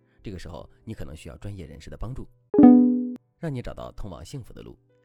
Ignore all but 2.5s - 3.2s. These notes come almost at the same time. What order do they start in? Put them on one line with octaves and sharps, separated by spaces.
G#4 D4 B3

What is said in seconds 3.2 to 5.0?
让你找到通往幸福的路。